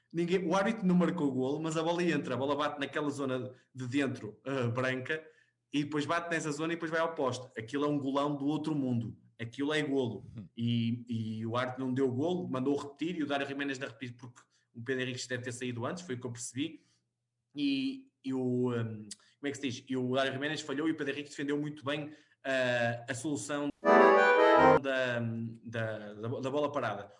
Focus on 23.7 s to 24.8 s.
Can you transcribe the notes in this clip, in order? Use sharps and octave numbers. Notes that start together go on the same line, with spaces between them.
G3 A3 B3 E4 G#4 D5
G4 G#4 C#5
B4 G5
E4 G#4 A4 D#5
F2 D#3 C4 A#4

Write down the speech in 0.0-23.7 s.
Ninguém, o árbitro não marcou o golo, mas a bola entra, a bola bate naquela zona de dentro uh, branca e depois bate nessa zona e depois vai ao poste. Aquilo é um golão do outro mundo aquilo é golo. Hum. E, e o Arte não deu golo, mandou repetir, e o Dário Jiménez não repetir porque o Pedro Henrique deve ter saído antes, foi o que eu percebi. E, e o, um, como é que se diz? E o Dário Jiménez falhou e o Pedro Henrique defendeu muito bem uh, a solução